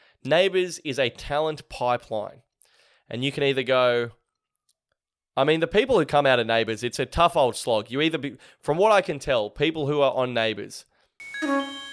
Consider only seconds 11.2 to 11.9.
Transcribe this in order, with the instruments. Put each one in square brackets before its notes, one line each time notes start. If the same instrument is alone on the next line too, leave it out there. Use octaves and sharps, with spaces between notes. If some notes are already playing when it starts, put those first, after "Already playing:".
Already playing: [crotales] C#7
G#6
[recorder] D#4
C#4
[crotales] G7